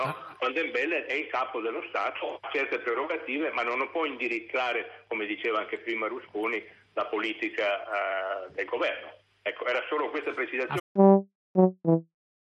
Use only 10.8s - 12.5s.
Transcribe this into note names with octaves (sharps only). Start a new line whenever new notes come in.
G3
F#3
E3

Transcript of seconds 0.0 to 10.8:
Ah. Van den Bellen è il capo dello Stato, ha certe prerogative, ma non può indirizzare, come diceva anche prima Rusconi, la politica eh, del governo. Ecco, era solo questa precisazione.